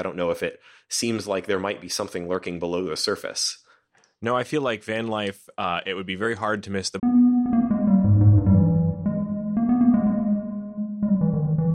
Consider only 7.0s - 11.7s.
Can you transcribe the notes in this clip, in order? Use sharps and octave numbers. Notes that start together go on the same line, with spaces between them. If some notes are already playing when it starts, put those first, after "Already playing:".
B3
B3
A#3
G#3
G3
G#2
G#2
G2
G3
E3
G#3
A#3
B3
A#3
G#3
G#3
G#3
G3
E3
D#3
E3
E3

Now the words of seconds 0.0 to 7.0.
I don't know if it seems like there might be something lurking below the surface. No, I feel like Van Life, uh, it would be very hard to miss the